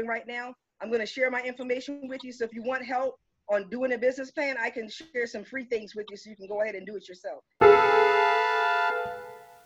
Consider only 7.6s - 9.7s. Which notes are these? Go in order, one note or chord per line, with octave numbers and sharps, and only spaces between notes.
G#4 A4 B4 F5 A5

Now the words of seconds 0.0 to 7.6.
right now, I'm going to share my information with you. So if you want help on doing a business plan, I can share some free things with you so you can go ahead and do it yourself.